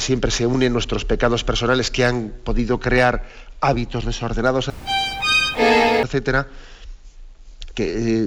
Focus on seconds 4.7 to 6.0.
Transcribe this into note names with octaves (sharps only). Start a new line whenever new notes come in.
G5
D#6 G6
A#3 B3 D#4 G#4 A4